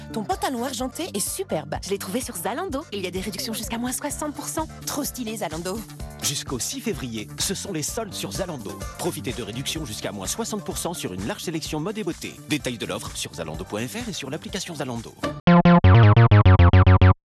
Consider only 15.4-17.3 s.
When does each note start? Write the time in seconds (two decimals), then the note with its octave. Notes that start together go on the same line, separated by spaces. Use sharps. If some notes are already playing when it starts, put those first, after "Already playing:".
15.47 F3
15.65 F3
15.84 F#2
15.95 A#2
16.03 G#2
16.16 A#2
16.31 G#2
16.46 F#2
16.59 F2
16.73 F#2
16.87 F#2
17.01 F#2